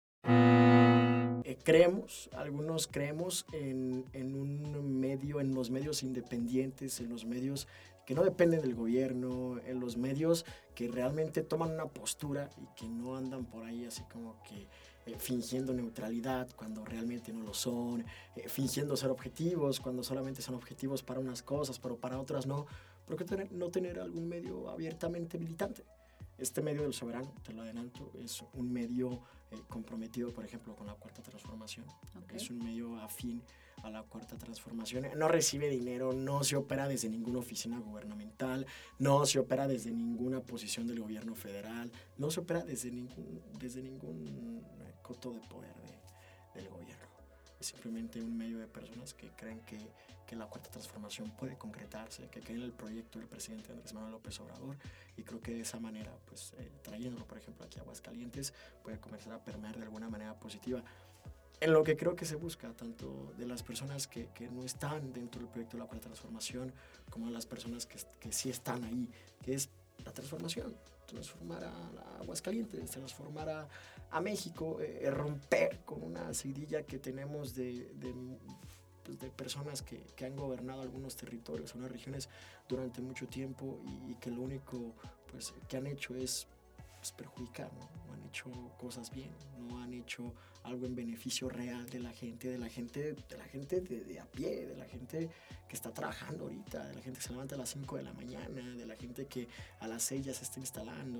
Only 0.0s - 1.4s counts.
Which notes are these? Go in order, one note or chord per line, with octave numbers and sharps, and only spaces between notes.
A#2 B3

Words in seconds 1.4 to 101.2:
eh, creemos, algunos creemos en, en, un medio, en los medios independientes, en los medios que no dependen del gobierno, en los medios que realmente toman una postura y que no andan por ahí así como que eh, fingiendo neutralidad cuando realmente no lo son, fingiendo ser objetivos cuando solamente son objetivos para unas cosas, pero para otras no. ¿Por qué tener, no tener algún medio abiertamente militante? Este medio del soberano, te lo adelanto, es un medio eh, comprometido, por ejemplo, con la cuarta transformación. Es un medio afín a la cuarta transformación. No recibe dinero, no se opera desde ninguna oficina gubernamental, no se opera desde ninguna posición del gobierno federal, no se opera desde ningún, desde ningún coto de poder del gobierno simplemente un medio de personas que creen que, que, la cuarta transformación puede concretarse, que creen en el proyecto del presidente Andrés Manuel López Obrador y creo que de esa manera, pues eh, trayéndolo por ejemplo aquí a Aguascalientes, puede comenzar a permear de alguna manera positiva. En lo que creo que se busca, tanto de las personas que, que, no están dentro del proyecto de la cuarta transformación, como de las personas que, que sí están ahí, que es la transformación, transformar a, Aguascalientes, transformar a, México, eh, romper con una seguidilla que tenemos de, de, pues, de personas que, que, han gobernado algunos territorios, unas regiones durante mucho tiempo y, y que lo único pues, que han hecho es pues, perjudicar, ¿no? han hecho cosas bien, no han hecho algo en beneficio real de la gente, de la gente, de la gente de, a pie, de la gente que está trabajando ahorita, de la gente que se levanta a las 5 de la mañana, de la gente que a las 6 ya se está instalando